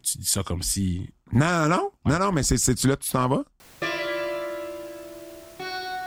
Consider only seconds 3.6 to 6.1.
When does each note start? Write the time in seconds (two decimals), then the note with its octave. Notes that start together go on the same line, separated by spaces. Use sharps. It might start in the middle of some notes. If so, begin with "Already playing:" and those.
3.82 E4 F4 D5
5.60 F#4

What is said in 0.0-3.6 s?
Tu, tu dis ça comme si. Non, non, non, non, mais c'est, c'est-tu là que tu t'en vas?